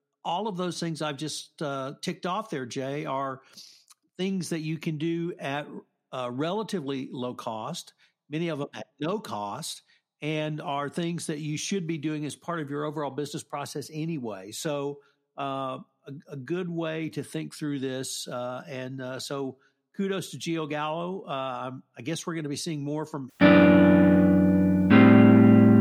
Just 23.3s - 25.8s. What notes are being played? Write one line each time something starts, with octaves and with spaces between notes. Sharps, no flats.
F#2 E3 B3 D4
A2 G3 C4